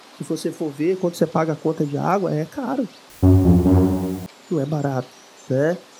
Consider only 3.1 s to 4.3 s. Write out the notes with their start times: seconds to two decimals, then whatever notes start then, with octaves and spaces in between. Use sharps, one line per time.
3.22 F#2
3.44 F2
3.65 F#2